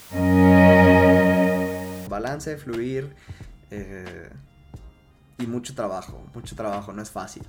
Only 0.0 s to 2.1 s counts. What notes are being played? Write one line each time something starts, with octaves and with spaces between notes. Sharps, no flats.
F#2 F#3 C#4 A#4 D#5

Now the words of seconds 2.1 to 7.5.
Balance, fluir eh, y mucho trabajo. Mucho trabajo, no es fácil.